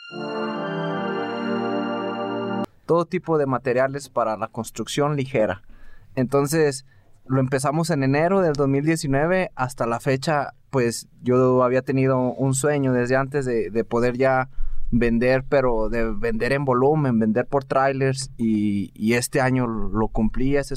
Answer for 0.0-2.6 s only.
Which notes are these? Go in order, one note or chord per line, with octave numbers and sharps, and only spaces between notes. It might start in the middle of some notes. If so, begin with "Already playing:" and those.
Already playing: F6
D3 F3 A3 D4
E3 G3 D4 G6
A#2 G3 A#3 D4 F6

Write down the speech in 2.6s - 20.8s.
todo tipo de materiales para la construcción ligera. Entonces, lo empezamos en enero del 2019 hasta la fecha, pues yo había tenido un sueño desde antes de, de poder ya vender, pero de vender en volumen, vender por trailers y, este año lo cumplí ese